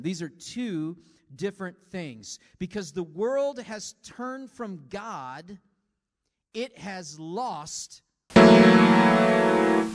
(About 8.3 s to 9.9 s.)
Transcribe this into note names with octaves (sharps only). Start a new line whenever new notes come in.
E3 F#3 A3 A#3 E4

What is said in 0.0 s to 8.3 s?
These are two different things. Because the world has turned from God, it has lost